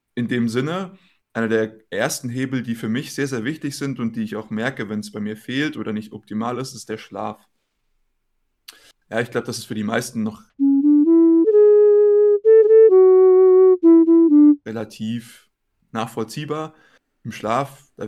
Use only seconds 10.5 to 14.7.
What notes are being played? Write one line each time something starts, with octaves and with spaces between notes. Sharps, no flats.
C#4
D4
E4
A4
G#4
A4
G#4
A4
F#4
E4
E4
D4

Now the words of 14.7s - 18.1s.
relativ nachvollziehbar. Im Schlaf, da